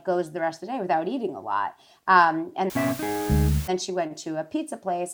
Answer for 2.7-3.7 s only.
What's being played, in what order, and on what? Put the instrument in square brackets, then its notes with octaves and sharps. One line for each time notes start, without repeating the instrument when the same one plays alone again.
[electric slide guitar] B2 C#4 E5
D#4 G#4
[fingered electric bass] D2 G#3